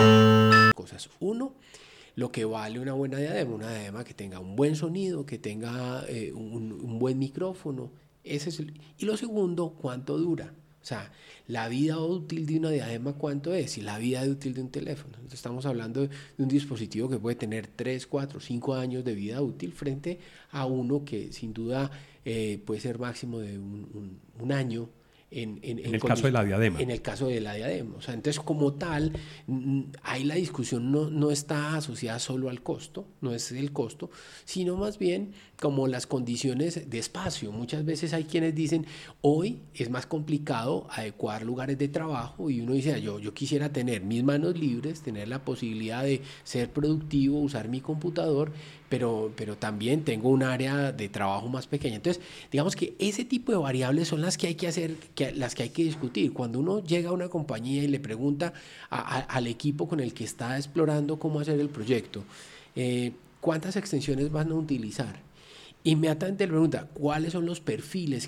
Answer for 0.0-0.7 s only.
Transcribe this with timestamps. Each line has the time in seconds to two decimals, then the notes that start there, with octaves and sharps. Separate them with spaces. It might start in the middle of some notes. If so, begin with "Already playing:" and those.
Already playing: A2 A5 C6 E6 G6
0.51 E6 A6 E7